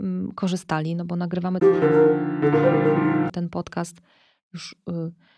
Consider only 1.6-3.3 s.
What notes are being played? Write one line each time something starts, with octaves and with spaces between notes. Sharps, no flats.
F3 G4
D#3
D3 A#4
D3 A#4
D#3
D3 A4
A#2 A#4
G3 C5
F3 A#4
D#3 A#4
F3
D#4
D#3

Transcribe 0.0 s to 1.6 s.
mm, korzystali, no bo nagrywamy